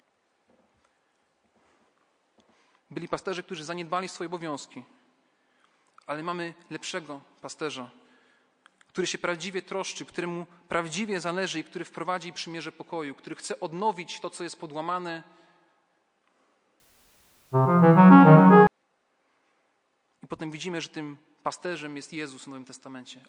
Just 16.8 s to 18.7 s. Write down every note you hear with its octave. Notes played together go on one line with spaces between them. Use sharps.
C3
F3
E3
F#3
C#4
D#3
F#3
G#4